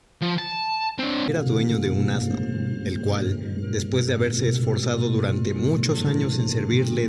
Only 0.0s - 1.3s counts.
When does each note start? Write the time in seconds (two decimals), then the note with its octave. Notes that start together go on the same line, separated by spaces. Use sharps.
0.21 F3
0.38 A5
0.99 C4 D4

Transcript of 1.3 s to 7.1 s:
era dueño de un asno, el cual, después de haberse esforzado durante muchos años en servirle